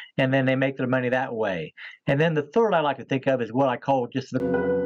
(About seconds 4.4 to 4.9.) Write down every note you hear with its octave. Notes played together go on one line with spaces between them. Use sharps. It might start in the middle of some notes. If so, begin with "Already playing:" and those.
Already playing: F2 C#3 F#3 B4
B4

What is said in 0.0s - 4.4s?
and then they make their money that way. And then the third I like to think of is what I call just the